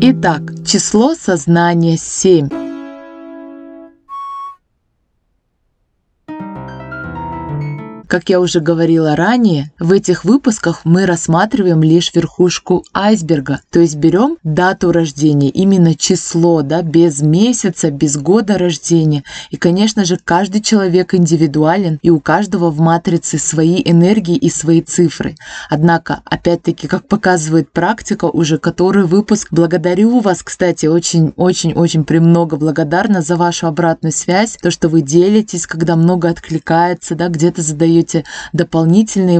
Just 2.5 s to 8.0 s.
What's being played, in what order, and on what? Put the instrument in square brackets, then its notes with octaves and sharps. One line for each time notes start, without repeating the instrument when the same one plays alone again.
[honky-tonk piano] C#4 E4
[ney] C#6
[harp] D#4
G3
C2
G6
E5
F6
E2
A#5
E4
D3
C#7
A3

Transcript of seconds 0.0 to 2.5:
Итак, число сознания 7.